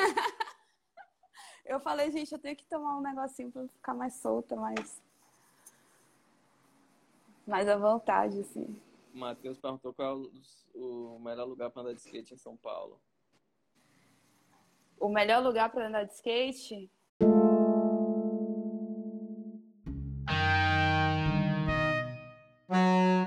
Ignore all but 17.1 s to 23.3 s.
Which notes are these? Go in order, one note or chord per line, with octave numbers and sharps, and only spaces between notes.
G#3 A3 F4 A4
C#2 C#4
F#2 D#3 G5
D3 G3
B2 D#5
F#3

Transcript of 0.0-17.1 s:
eu falei, gente, eu tenho que tomar um negocinho pra ficar mais solta, mais. Mais à vontade, assim. Matheus perguntou qual é o, o melhor lugar para andar de skate em São Paulo. O melhor lugar para andar de skate